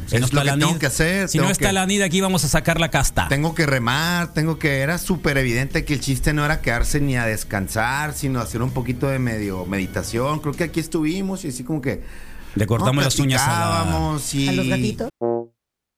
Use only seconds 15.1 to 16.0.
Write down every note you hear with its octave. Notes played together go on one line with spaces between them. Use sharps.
A#2